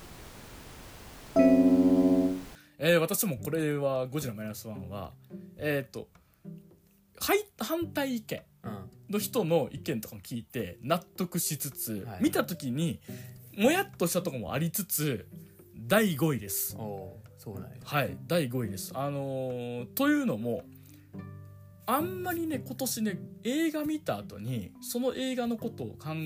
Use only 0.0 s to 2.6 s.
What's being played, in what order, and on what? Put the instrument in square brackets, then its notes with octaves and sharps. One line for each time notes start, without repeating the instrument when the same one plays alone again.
[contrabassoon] F#2 [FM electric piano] C4 E5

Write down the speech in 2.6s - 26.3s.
えー私もこれはゴジラマイナスワンはえっ、とはい反対意見うん。の人の意見とかも聞いて納得しつつ、はい。見た時にもやっとしたところもありつつ 第5位です。そうなんや。はい第5位です。あのーというのもあんまりね今年ね映画見た後にその映画のことを考